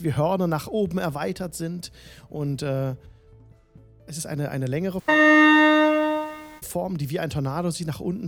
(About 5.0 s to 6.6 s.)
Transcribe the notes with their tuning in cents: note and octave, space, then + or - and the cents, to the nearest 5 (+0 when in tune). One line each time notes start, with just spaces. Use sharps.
D#4 -30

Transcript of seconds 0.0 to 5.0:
wie Hörner nach oben erweitert sind. Und äh, es ist eine, eine längere